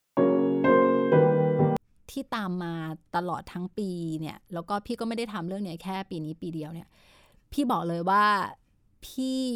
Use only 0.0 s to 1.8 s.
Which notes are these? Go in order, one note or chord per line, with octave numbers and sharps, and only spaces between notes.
C#3 F#3 A#3 C#5
C#3 F#3 A#3 C5
D#3 G3 A#3 B4
D#3 G3 A#3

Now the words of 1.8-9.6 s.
ที่ตามมาตลอดทั้งปีเนี่ย แล้วก็พี่ก็ไม่ได้ทำเรื่องเนี้ยแค่ปีนี้ปีเดียวเนี่ยพี่บอกเลยว่าพี่